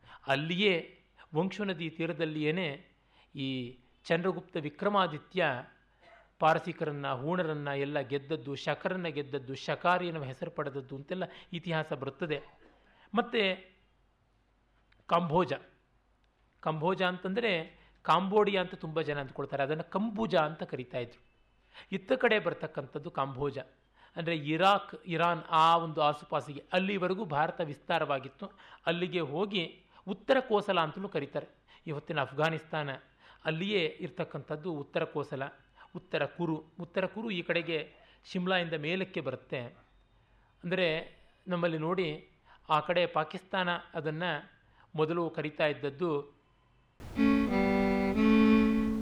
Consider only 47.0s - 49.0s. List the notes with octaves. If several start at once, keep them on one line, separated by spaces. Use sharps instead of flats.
A3 C#4
G3 B3
A3 C#4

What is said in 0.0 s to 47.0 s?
ಅಲ್ಲಿಯೇ ವಂಶು ನದಿ ತೀರದಲ್ಲಿಯೇ ಈ ಚಂದ್ರಗುಪ್ತ ವಿಕ್ರಮಾದಿತ್ಯ ಪಾರಸಿಕರನ್ನು, ಹೂಣರನ್ನು ಎಲ್ಲ ಗೆದ್ದದ್ದು, ಶಕರನ್ನು ಗೆದ್ದದ್ದು, ಶಕಾರಿ ಎನ್ನುವ ಹೆಸರು ಪಡೆದದ್ದು ಅಂತೆಲ್ಲ ಇತಿಹಾಸ ಬರುತ್ತದೆ. ಮತ್ತು ಕಾಂಬೋಜ. ಕಂಬೋಜ ಅಂತಂದರೆ ಕಾಂಬೋಡಿಯಾ ಅಂತ ತುಂಬ ಜನ ಅಂದ್ಕೊಳ್ತಾರೆ. ಅದನ್ನು ಕಂಬೂಜ ಅಂತ ಕರಿತಾ ಇದ್ರು. ಇತ್ತ ಕಡೆ ಬರ್ತಕ್ಕಂಥದ್ದು ಕಾಂಬೋಜ. ಅಂದರೆ ಇರಾಕ್, ಇರಾನ್ ಆ ಒಂದು ಆಸುಪಾಸಿಗೆ ಅಲ್ಲಿವರೆಗೂ ಭಾರತ ವಿಸ್ತಾರವಾಗಿತ್ತು. ಅಲ್ಲಿಗೆ ಹೋಗಿ ಉತ್ತರ ಕೋಸಲ ಅಂತಲೂ ಕರೀತಾರೆ. ಇವತ್ತಿನ ಅಫ್ಘಾನಿಸ್ತಾನ ಅಲ್ಲಿಯೇ ಇರ್ತಕ್ಕಂಥದ್ದು ಉತ್ತರ ಕೋಸಲ, ಉತ್ತರ ಕುರು. ಉತ್ತರ ಕುರು ಈ ಕಡೆಗೆ ಶಿಮ್ಲಾಯಿಂದ ಮೇಲಕ್ಕೆ ಬರುತ್ತೆ. ಅಂದರೆ ನಮ್ಮಲ್ಲಿ ನೋಡಿ ಆ ಕಡೆ ಪಾಕಿಸ್ತಾನ ಅದನ್ನು ಮೊದಲು ಕರಿತಾ ಇದ್ದದ್ದು